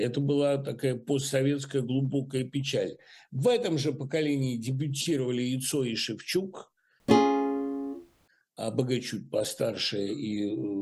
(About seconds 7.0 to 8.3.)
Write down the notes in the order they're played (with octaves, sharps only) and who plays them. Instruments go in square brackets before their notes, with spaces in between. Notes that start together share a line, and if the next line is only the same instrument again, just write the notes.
[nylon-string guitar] C#4 F4 G#4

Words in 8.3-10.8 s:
а Богачук постарше, и э,